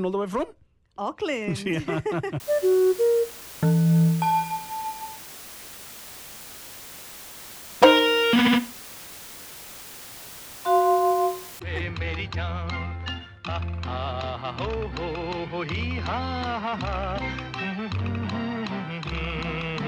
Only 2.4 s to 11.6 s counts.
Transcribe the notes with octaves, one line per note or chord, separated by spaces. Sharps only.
D5
F#4
A#4
E3
A5
D#4 A#4 C5 G#5 A#5
A#3 B3
F#4 F5 C6